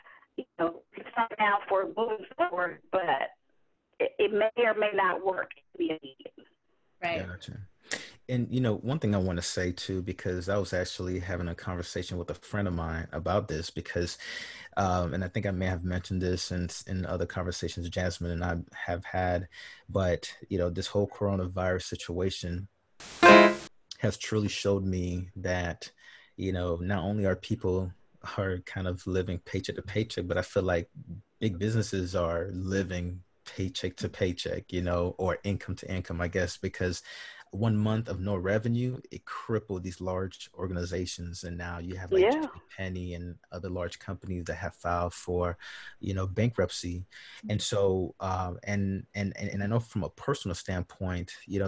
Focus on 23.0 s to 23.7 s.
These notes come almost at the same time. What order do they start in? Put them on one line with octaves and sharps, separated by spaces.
F4 C5 G#3 E4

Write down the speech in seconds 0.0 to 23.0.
you know, start now for moving forward, but it, it may or may not work. Right. Gotcha. And you know, one thing I want to say too, because I was actually having a conversation with a friend of mine about this, because, um, and I think I may have mentioned this in in other conversations Jasmine and I have had, but you know, this whole coronavirus situation